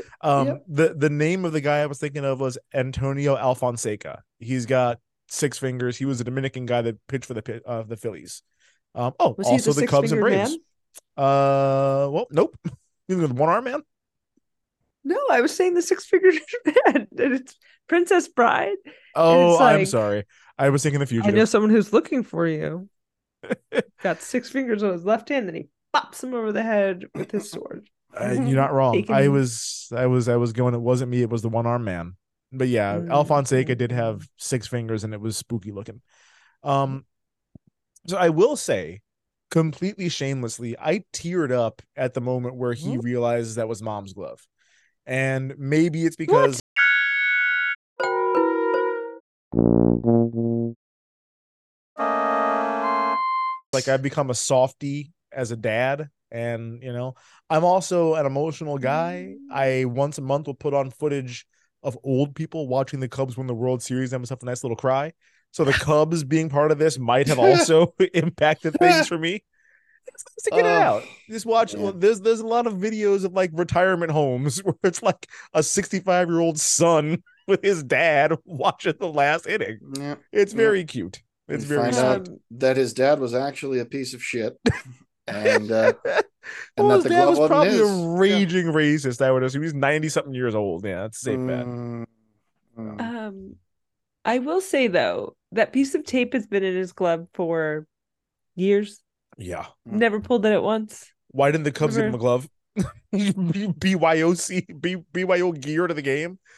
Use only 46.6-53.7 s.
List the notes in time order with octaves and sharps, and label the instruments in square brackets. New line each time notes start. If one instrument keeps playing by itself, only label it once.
[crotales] F6 F#6 G#6 B6 C#7 F7
[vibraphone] F#4 B5 [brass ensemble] A#4 [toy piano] C5 G5
[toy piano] E4 B4
C5
[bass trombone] A#1
A#2
A#2
[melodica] A3 A#3 C#4 [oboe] D#5
[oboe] C6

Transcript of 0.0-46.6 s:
Um, Yep. the the name of the guy I was thinking of was Antonio Alfonseca. He's got six fingers. He was a Dominican guy that pitched for the uh, the Phillies. Um, oh, Was also the the Cubs and Braves. man? Uh, well, nope. He's with one arm man. No, I was saying the six figure man. It's Princess Bride. Oh, it's I'm sorry. I was thinking the future. I know someone who's looking for you. Got six fingers on his left hand, then he pops him over the head with his sword. Uh, you're not wrong. Taken- I was, I was, I was going. It wasn't me. It was the one arm man. But yeah, Mm. Alfonseca did have six fingers, and it was spooky looking. Um, so I will say, completely shamelessly, I teared up at the moment where he Mhm. realizes that was mom's glove, and maybe it's because What?